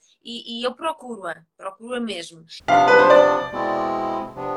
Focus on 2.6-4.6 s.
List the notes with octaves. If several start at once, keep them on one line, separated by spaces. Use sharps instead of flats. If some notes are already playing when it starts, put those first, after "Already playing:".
C3 F3 B3 D4 F5
B4
C5
D5
B2 G#3 C4 E4
C3 F3 B3 D4